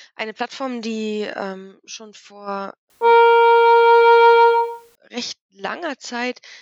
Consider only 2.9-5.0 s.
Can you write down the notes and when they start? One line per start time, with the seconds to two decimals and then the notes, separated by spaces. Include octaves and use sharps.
3.03 A#4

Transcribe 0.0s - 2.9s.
eine Plattform, die ähm, schon vor